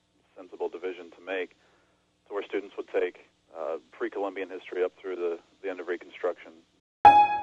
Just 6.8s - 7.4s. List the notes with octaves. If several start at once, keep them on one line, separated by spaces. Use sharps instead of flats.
G#5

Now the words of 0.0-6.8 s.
sensible division to make, so where students would take uh, pre-Columbian history up through the, the end of Reconstruction